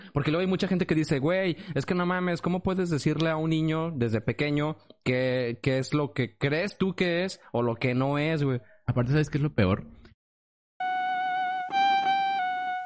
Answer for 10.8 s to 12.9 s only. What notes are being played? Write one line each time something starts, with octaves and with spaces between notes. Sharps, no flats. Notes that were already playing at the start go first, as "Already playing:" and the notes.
Already playing: F#5
G5
G5
F#5